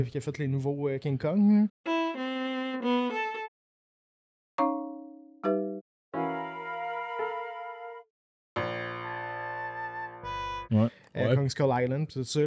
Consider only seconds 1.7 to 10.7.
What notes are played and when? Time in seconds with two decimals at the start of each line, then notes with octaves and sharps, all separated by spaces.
1.85 E4
2.17 C4
2.83 B3
3.13 A4
4.58 C#4 D#4 C#5 F5 A#5 C#6
5.44 G3 D#4 G4 B4 E5
6.14 E3 C#4 F#4 A#4 F5 B5
7.19 A4
8.56 A#1
9.04 A5
10.23 G1 B4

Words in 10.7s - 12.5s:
Euh, Ouais. Kong Skull Island, pis tout ça.